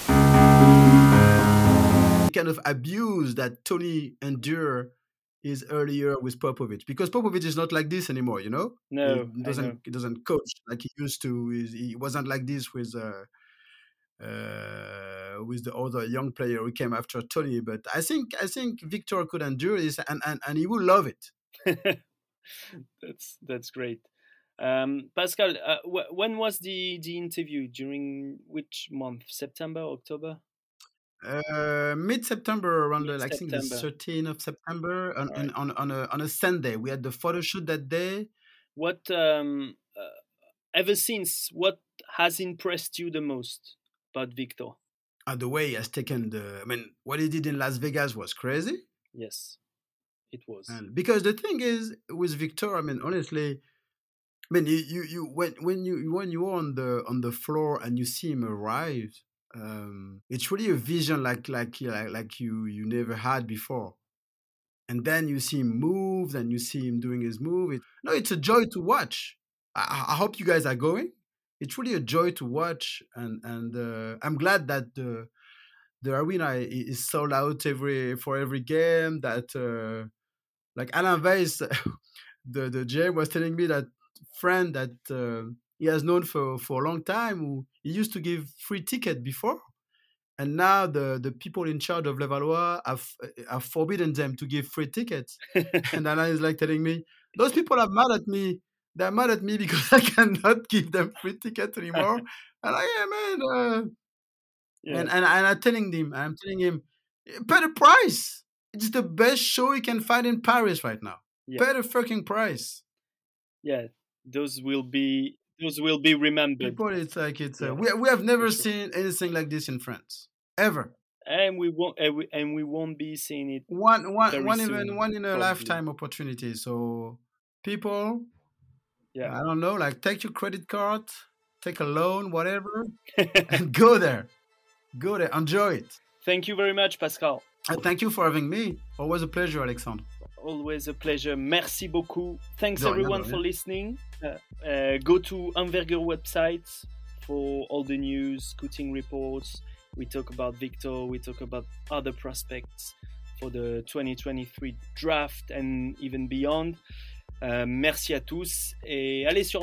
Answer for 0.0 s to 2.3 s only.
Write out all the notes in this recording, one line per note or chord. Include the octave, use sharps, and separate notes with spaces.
C#2
C#2
C#3
C#3
G#2
G#2
F2
F2